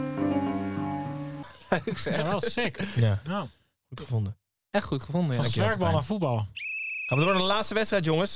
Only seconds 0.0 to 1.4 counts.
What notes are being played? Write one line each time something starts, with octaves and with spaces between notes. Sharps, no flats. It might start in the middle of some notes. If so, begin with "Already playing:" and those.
Already playing: D3 C4
G2 D4
C#4
G2
D3
D3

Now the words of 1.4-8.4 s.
Leuk zeg. Ja, wel sick. Ja, Ja. goed gevonden. Echt goed gevonden, ja. Van zwerkbal naar voetbal. Gaan we door naar de laatste wedstrijd, jongens.